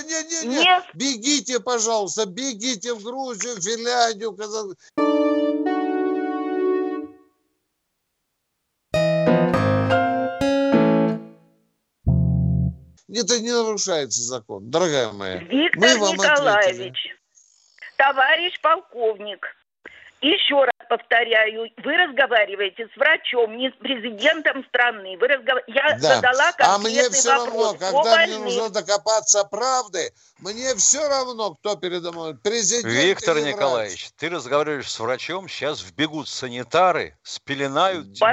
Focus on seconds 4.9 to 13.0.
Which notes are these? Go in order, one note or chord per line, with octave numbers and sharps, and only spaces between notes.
D4 D#4 A4 D5
F#4
E3 D#5
F3 B3
G#1 A#2 C4
C5 F5 F6
C#4
E3 A3
D#2 C3 F3